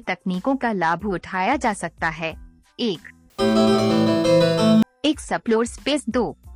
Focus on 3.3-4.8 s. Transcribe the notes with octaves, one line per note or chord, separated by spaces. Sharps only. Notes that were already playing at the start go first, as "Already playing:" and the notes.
A2 G4
A2 E4
G4
A2
D5
E3
E3
E3 C5
E3 B4
A3 A4